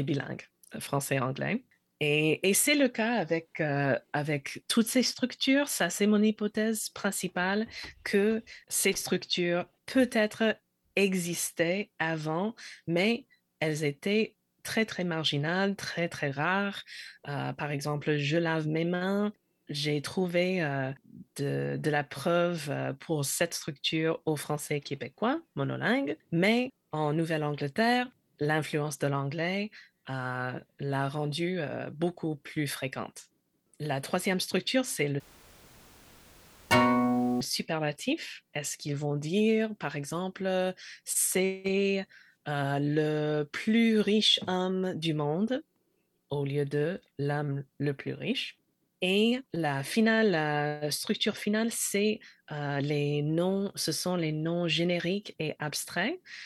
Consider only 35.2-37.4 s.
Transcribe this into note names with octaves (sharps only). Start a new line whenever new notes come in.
B2 F#4 A#5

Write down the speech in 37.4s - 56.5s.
superlatif. Est-ce qu'ils vont dire, par exemple, c'est euh, le plus riche homme du monde au lieu de l'homme le plus riche? Et la finale, la structure finale, c'est euh, les noms, ce sont les noms génériques et abstraits,